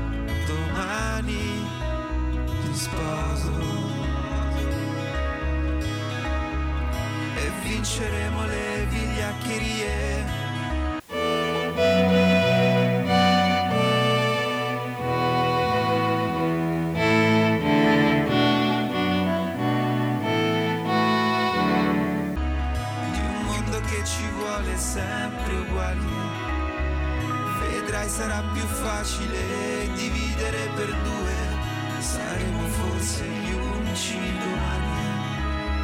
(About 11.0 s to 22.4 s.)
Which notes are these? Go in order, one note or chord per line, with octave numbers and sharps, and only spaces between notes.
E2 E3 B3 A4 D5
F#2 F#3 B3 B4 E5
B4 E5
B2 F#3 B3
F#2 F#3 B3 D5 F#5
B2 A3 A4 D5
B2 B3
E2 B2 B3 F#4 B4
A2 E3 B3
E2 E3 B3
A2 E3 A3 E4 A4
E2 D3 A3 E4 A4
B2 A3 D4 F#4
F#2 F#3 B3 D4 F#4
E4
B2 A3 D4 F#4
A2 E3 B3 E4 A4
A2 A3 F#4 B4
E2 D3 F#3 A3